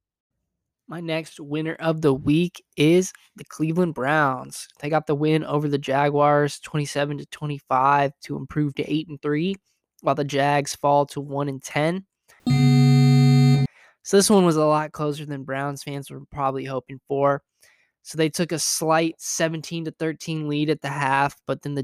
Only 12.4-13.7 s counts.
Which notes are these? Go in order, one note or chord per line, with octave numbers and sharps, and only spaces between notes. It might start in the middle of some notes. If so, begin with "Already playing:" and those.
C#3 B3